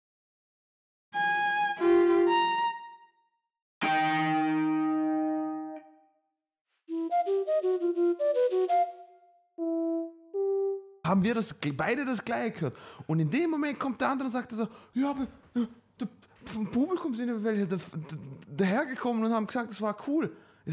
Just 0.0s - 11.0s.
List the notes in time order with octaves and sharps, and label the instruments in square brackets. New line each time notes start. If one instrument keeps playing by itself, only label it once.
[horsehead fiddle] G#5
F4 G4
A#5
[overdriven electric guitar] D#4 G5
[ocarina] E4
F5
G4
D#5
F#4
F4
F4
D5
B4
F#4
F5
[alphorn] E4
G4